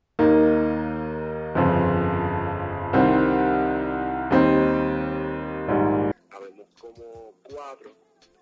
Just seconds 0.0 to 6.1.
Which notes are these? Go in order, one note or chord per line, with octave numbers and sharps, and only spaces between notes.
D#2 D#3 A#3 D#4
G1 F2 C#3 F3
C2 C3 D#3 G3 C4
D#2 D#3 G3 C4 D#4
A#1 G#2 D#3 G3